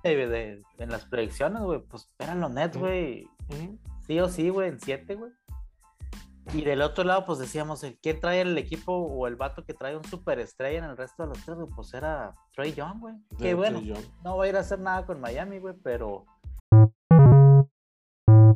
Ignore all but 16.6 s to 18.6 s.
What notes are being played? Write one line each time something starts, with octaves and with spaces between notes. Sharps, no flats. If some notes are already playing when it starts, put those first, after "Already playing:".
A2
E3
C#3
B2
C#3
A2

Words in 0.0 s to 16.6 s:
De, de- en las predicciones, güey. Pues eran los Nets, güey. Sí o sí, güey, en siete, güey. Y del otro lado, pues decíamos, el que trae el equipo o el vato que trae un superestrella en el resto de los tres, güey, pues era Trey Young, güey. Que bueno, Trey Young. no va a ir a hacer nada con Miami, güey, pero